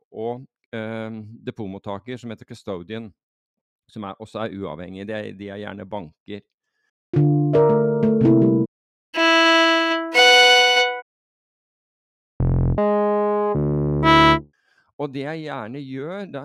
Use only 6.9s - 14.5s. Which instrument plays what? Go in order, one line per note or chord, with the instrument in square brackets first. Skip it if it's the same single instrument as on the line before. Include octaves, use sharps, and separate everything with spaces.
[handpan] D3 F4
A#4 D5 E5
A3
A3
C3 A#3 E4
G3
[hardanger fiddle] E4
B4 F#5
[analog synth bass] F1
G#3
D2
[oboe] E4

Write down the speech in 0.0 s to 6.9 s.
og øh, depotmottaker, som heter custodian som er, også er uavhengige. De er, de er, gjerne banker.